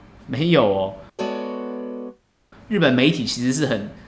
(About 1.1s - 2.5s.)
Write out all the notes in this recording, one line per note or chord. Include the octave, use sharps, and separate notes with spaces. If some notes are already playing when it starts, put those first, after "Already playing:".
G#3 B3 F#4 A4 C#5 D5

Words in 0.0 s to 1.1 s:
没有哦，